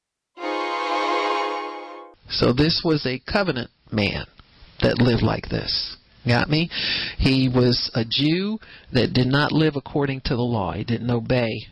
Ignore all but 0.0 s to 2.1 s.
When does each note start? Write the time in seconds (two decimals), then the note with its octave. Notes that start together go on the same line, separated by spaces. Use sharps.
0.40 D#4 F4 G#4 B4 C5 C#6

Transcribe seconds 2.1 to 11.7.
So this was a covenant man that lived like this. Got me? He was a Jew that did not live according to the law. He didn't obey